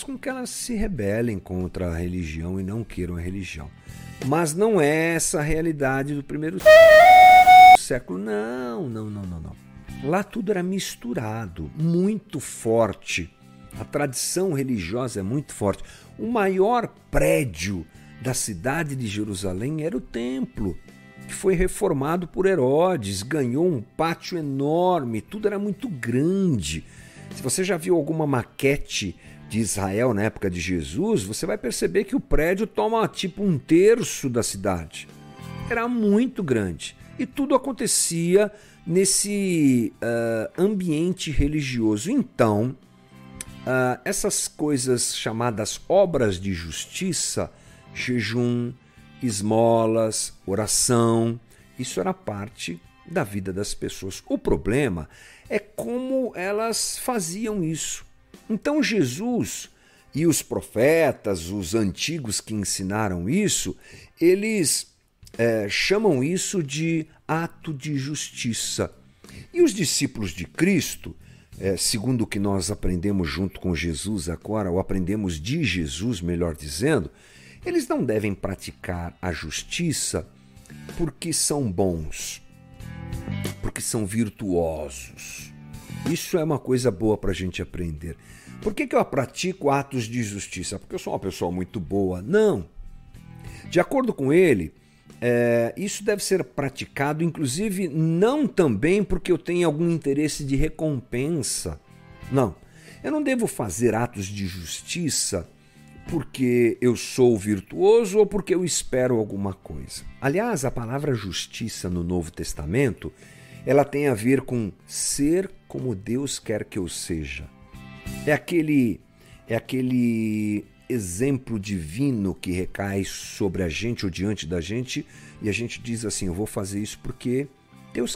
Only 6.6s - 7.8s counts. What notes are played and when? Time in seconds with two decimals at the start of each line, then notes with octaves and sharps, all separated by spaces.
6.66 D#5
6.76 E5
6.88 D#5
7.00 F5
7.05 F#5
7.46 F#5